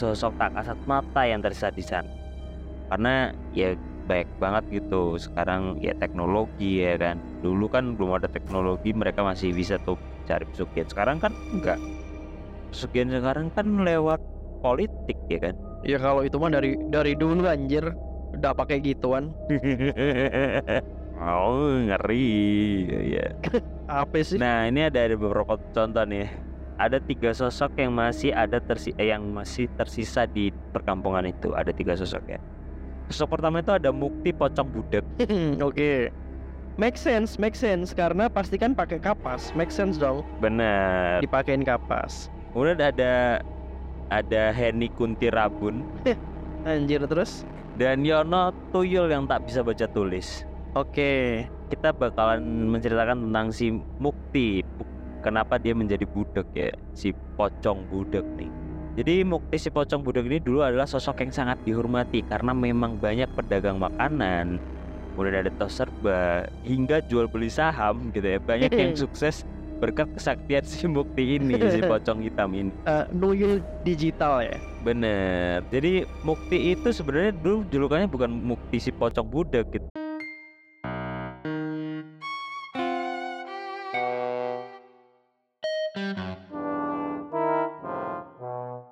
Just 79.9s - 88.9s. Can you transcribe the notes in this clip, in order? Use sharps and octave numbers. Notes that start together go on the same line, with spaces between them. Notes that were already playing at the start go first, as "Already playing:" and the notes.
D#4
C7
B1
D#3
C#6
C4 F4 F#5
G4
B2 F#5
G4
D#5
G3
F#2
B1 E2 G2 D4
D#3 E4 A#4
C#2 F#2 A2 C3 D#3 F3
B2